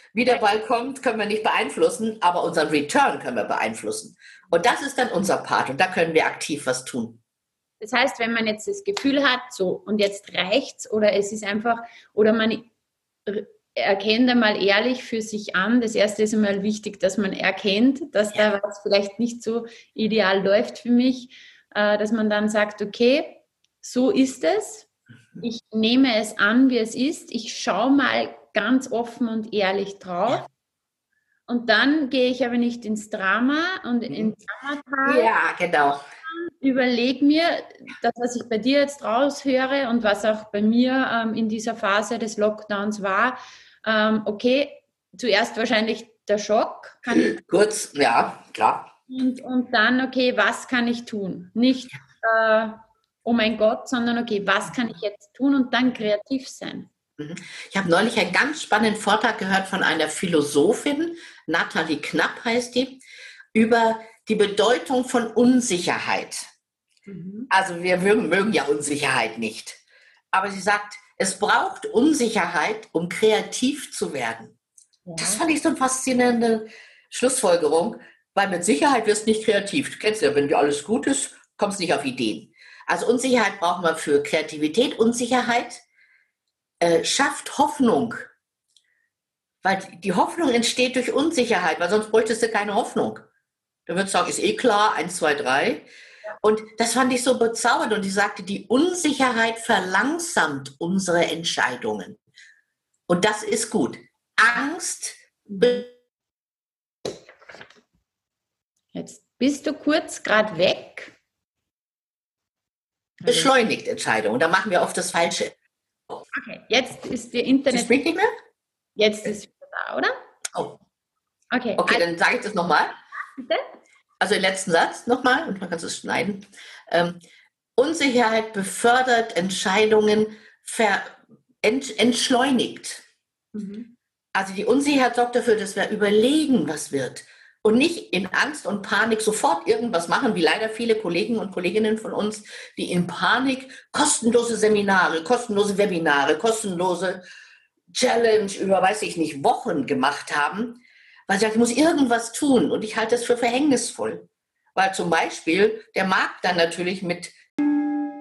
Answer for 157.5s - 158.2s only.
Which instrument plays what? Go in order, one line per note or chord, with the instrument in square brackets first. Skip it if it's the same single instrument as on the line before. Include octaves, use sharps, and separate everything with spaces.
[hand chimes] D4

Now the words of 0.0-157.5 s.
Wie der Ball kommt, können wir nicht beeinflussen, aber unseren Return können wir beeinflussen. Und das ist dann unser Part und da können wir aktiv was tun. Das heißt, wenn man jetzt das Gefühl hat, so und jetzt reicht's oder es ist einfach, oder man erkennt einmal ehrlich für sich an. Das erste ist einmal wichtig, dass man erkennt, dass ja. da was vielleicht nicht so ideal läuft für mich, äh, dass man dann sagt, okay, so ist es. Mhm. Ich nehme es an, wie es ist. Ich schaue mal ganz offen und ehrlich drauf. Und dann gehe ich aber nicht ins Drama und mhm. ins Dramatal. Ja, genau. Überleg mir, das, was ich bei dir jetzt raushöre und was auch bei mir ähm, in dieser Phase des Lockdowns war, ähm, okay, zuerst wahrscheinlich der Schock. Kurz, ja, klar. Und, und dann, okay, was kann ich tun? Nicht, äh, oh mein Gott, sondern okay, was kann ich jetzt tun und dann kreativ sein. Ich habe neulich einen ganz spannenden Vortrag gehört von einer Philosophin, Nathalie Knapp heißt die, über die Bedeutung von Unsicherheit. Mhm. Also wir mögen ja Unsicherheit nicht. Aber sie sagt, es braucht Unsicherheit, um kreativ zu werden. Ja. Das fand ich so eine faszinierende Schlussfolgerung, weil mit Sicherheit wirst du nicht kreativ. Du kennst ja, wenn dir alles gut ist, kommst du nicht auf Ideen. Also Unsicherheit brauchen wir für Kreativität. Unsicherheit äh, schafft Hoffnung. Weil die Hoffnung entsteht durch Unsicherheit, weil sonst bräuchtest du keine Hoffnung. Da würdest du sagen, ist eh klar, eins, zwei, drei. Und das fand ich so bezaubernd. Und die sagte, die Unsicherheit verlangsamt unsere Entscheidungen. Und das ist gut. Angst. Jetzt bist du kurz gerade weg. Beschleunigt Entscheidungen. Da machen wir oft das Falsche. Okay, jetzt ist der Internet. Das nicht mehr? Jetzt ist wieder da, oder? Oh. Okay, okay also, dann sage ich das nochmal. Bitte? Also den letzten Satz nochmal, und man kann es schneiden. Ähm, Unsicherheit befördert Entscheidungen, ent, entschleunigt. Mhm. Also die Unsicherheit sorgt dafür, dass wir überlegen, was wird und nicht in Angst und Panik sofort irgendwas machen, wie leider viele Kollegen und Kolleginnen von uns, die in Panik kostenlose Seminare, kostenlose Webinare, kostenlose Challenge über, weiß ich nicht, Wochen gemacht haben, weil sie sagt, ich muss irgendwas tun und ich halte das für verhängnisvoll. Weil zum Beispiel der Markt dann natürlich mit